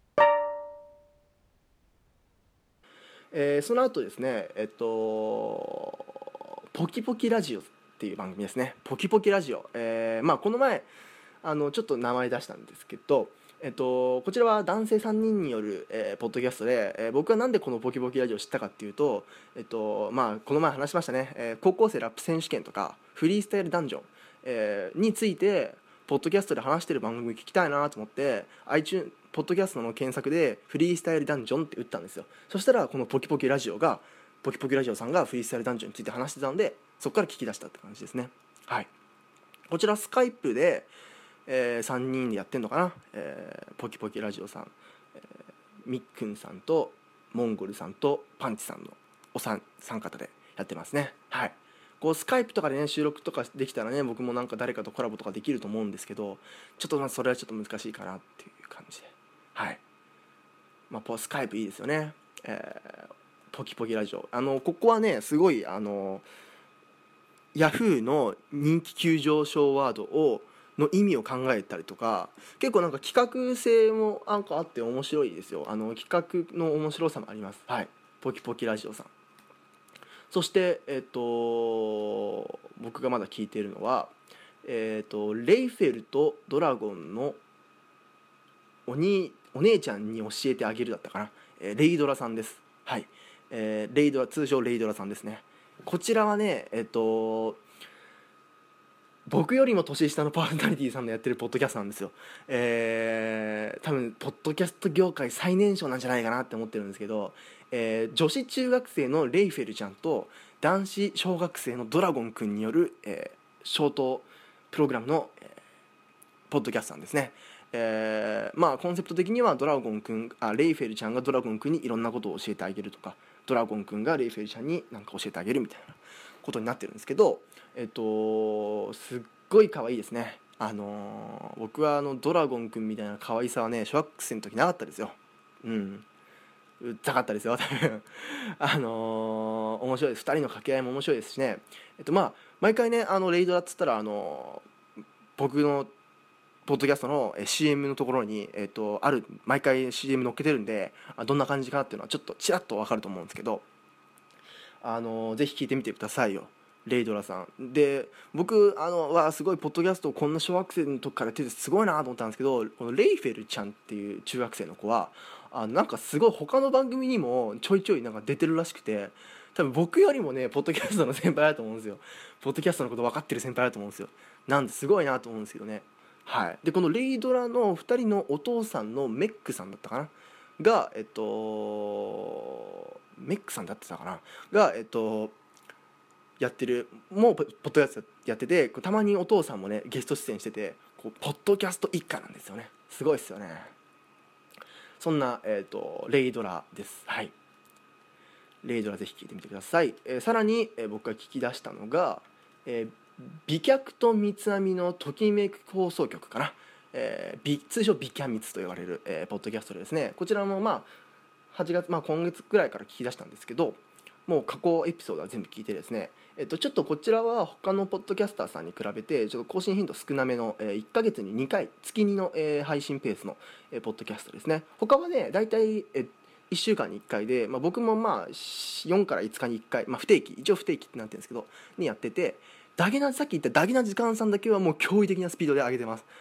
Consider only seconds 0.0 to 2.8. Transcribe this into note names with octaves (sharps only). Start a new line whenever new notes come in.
D5 A#5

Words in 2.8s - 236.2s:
えー、その後ですねえっとポキポキラジオっていう番組ですね。ポキポキラジオ、えー、まあこの前あのちょっと名前出したんですけど えっと、こちらは男性3人による、えー、ポッドキャストで、えー、僕はなんでこのポキポキラジオを知ったかっていうと、えっと、まあ、この前話しましたね、えー、高校生ラップ選手権とか、フリースタイルダンジョン、えー、について、ポッドキャストで話してる番組聞きたいなと思って、iTunes、ポッドキャストの検索で、フリースタイルダンジョンって打ったんですよ。そしたら、このポキポキラジオが、ポキポキラジオさんがフリースタイルダンジョンについて話してたんで、そこから聞き出したって感じですね。はい。こちら、スカイプで、えー、3人でやってんのかな、えー、ポキポキラジオさん、えー、みっくんさんとモンゴルさんとパンチさんのお三三方でやってますね。はい。こうスカイプとかでね収録とかできたらね僕もなんか誰かとコラボとかできると思うんですけどちょっとまあそれはちょっと難しいかなっていう感じで。はい。まあスカイプいいですよね。えー、ポキポキラジオ。あのここはねすごいあのヤフーの人気急上昇ワードをの意味を考えたりとか結構なんか企画性もなんかあって面白いですよ。あの企画の面白さもあります。はい。ポキポキラジオさん。そしてえっ、と僕がまだ聞いているのはえっ、とレイフェルとドラゴンのおにお姉ちゃんに教えてあげるだったかな、えー、レイドラさんです。はい、えー、レイドラ通称レイドラさんですね。こちらはねえっ、と僕よりも年下のパーソナリティさんのやってるポッドキャストなんですよ。えー、多分、ポッドキャスト業界最年少なんじゃないかなって思ってるんですけど、えー、女子中学生のレイフェルちゃんと、男子小学生のドラゴンくんによる、えー、ショートプログラムの、えー、ポッドキャストなんですね。えー、まあ、コンセプト的にはドラゴンくん、あ、レイフェルちゃんがドラゴンくんにいろんなことを教えてあげるとか、ドラゴンくんがレイフェルちゃんに何か教えてあげるみたいなことになってるんですけど、えっと、すっごい可愛いですね。あのー、僕はあのドラゴンくんみたいな可愛さはね、小学生の時なかったですよ。うん。うっざかったですよ、多分。あのー、面白いです。2人の掛け合いも面白いですしね。えっと、まあ、毎回ね、あの、レイドだっつったら、あのー、僕の、ポッドキャストの CM のところに、えっと、ある、毎回 CM 載っけてるんで、どんな感じかなっていうのはちょっとちらっとわかると思うんですけど、あのー、ぜひ聞いてみてくださいよ。レイドラさん。で僕あのはすごいポッドキャストをこんな小学生の時からやっててすごいなと思ったんですけどこのレイフェルちゃんっていう中学生の子はあなんかすごい他の番組にもちょいちょいなんか出てるらしくて多分僕よりもねポッドキャストの先輩だと思うんですよ。ポッドキャストのこと分かってる先輩だと思うんですよ。なんですごいなと思うんですけどね。はい。でこのレイドラの2人のお父さんのメックさんだったかな？がえっとメックさんだってたかな？がえっとやってるもうポッドキャストやっててたまにお父さんもねゲスト出演しててこうポッドキャスト一家なんですよね。すごいですよね。そんな、えーと、レイドラです。はい。レイドラぜひ聞いてみてください、えー、さらに、えー、僕が聞き出したのが、えー、美脚と三つ編みのときめく放送局かな、えー、通称美キャミツと言われる、えー、ポッドキャストでですね。こちらもま あ8月、まあ、今月くらいから聞き出したんですけど もう過去エピソードは全部聞いてですね、えっと、ちょっとこちらは他のポッドキャスターさんに比べてちょっと更新頻度少なめの、えー、1ヶ月に2回月2の、え、配信ペースの、え、ポッドキャストですね。他はね大体、えー、1週間に1回で、まあ、僕もまあ4から5日に1回、まあ、不定期一応不定期ってなってるんですけど にやっててダゲなさっき言ったダゲな時間さんだけはもう驚異的なスピードで上げてます、